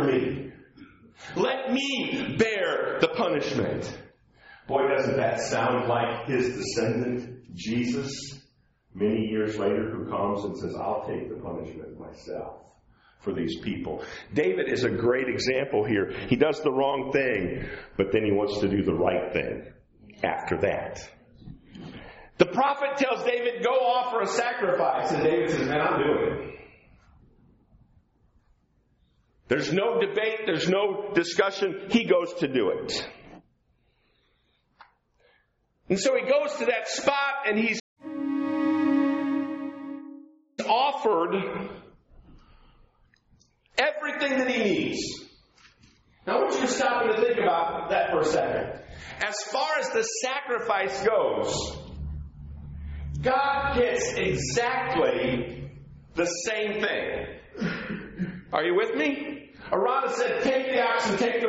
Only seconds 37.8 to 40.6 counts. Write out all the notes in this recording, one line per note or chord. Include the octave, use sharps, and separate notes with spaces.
C#4 D#4